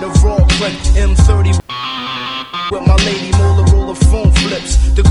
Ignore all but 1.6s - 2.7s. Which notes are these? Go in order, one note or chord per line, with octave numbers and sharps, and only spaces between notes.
B2
C3
B2
C3
B2
C3
F3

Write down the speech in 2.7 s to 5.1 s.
with my lady, Motorola phone flips. The